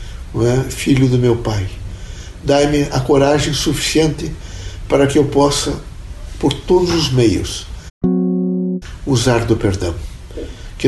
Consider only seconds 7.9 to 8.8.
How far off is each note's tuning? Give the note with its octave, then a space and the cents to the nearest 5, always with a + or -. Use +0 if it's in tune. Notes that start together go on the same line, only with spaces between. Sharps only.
F#3 -15 C4 -30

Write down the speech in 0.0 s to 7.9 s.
é? Filho do meu Pai, dai-me a coragem suficiente para que eu possa, por todos os meios,